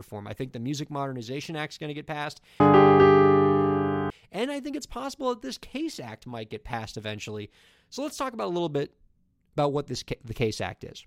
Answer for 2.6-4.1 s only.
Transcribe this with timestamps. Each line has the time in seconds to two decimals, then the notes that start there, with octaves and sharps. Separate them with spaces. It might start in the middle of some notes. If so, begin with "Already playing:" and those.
Already playing: G2 D3 G#4
2.74 G4
3.00 G4